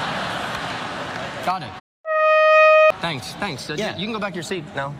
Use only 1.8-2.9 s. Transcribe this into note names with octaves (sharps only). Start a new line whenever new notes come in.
D#5